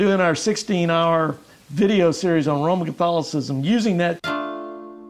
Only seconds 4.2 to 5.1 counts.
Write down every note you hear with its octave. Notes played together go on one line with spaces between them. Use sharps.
A3 D4 F4 F5